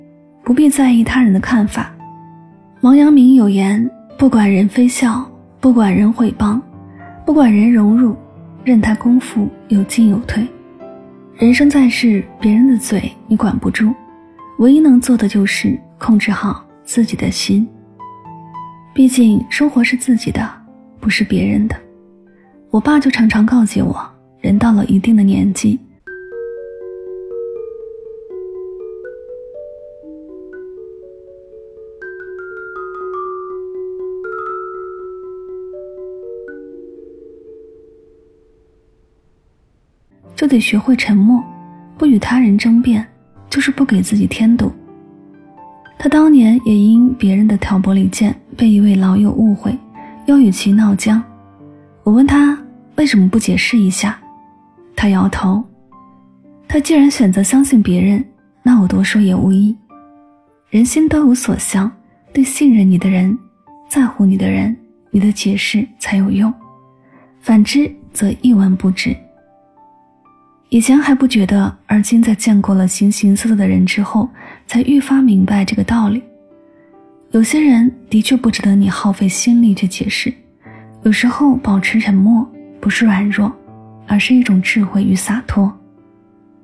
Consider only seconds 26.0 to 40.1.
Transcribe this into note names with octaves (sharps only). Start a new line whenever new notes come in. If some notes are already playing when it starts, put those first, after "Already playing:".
F#4 G6
A#4
C#5
F#4
F#4
A#4
A4
A4
A4
F#4
F#4
A4
B4 F#6
B4
D5
D5
D#4
F#4
F#4 F#6
A4
C#5
C#5
A4
A4
F#4 G6
F#6
F#4
F6
A4
F6
F#4 D#6
D#6
F#4
D6
F#4
F#4
F#4
F#4
A4 F6
E6
D#6
F#4 E6
F#4
F#4
F#4
F#4
D5
F#4
A#4
D4 F#6
F4
A4
A4
A4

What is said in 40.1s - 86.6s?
就得学会沉默，不与他人争辩，就是不给自己添堵。他当年也因别人的挑拨离间，被一位老友误会，要与其闹僵。我问他为什么不解释一下，他摇头。他既然选择相信别人，那我多说也无益。人心都有所向，对信任你的人，在乎你的人，你的解释才有用。反之则一文不值。以前还不觉得，而今在见过了形形色色的人之后，才愈发明白这个道理。有些人的确不值得你耗费心力去解释。有时候保持沉默不是软弱，而是一种智慧与洒脱。